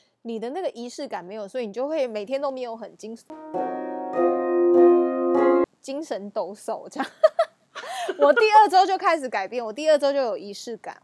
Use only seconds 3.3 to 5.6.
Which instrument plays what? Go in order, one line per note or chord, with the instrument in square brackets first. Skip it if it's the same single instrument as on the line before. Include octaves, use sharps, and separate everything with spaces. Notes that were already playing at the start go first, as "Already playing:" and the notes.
Already playing: [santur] D#4 A#4
F#3 C4 D#4 A#4
C4 F4 C5 D#5
C4 F4 C5 D#5
C#4 G#4 C5